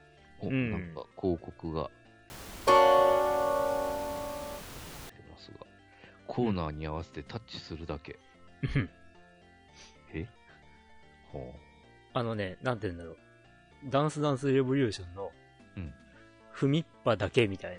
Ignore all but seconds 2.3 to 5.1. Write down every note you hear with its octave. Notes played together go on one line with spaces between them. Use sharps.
A#3 C#4 D4 F#4